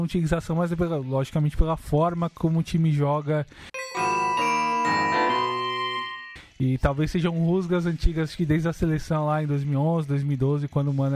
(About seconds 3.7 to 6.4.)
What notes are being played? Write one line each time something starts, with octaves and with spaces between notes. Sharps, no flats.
C5 B6 D#7
G#1 F3 F#4 B5 D6 D#7 E7
D#3 A#3 C#5 A#5 D7 F7
F2 G#2 D#3 A#6
A3 B3 D4 F4
B2 C6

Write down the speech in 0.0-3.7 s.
utilização, mas pela, logicamente pela forma como o time joga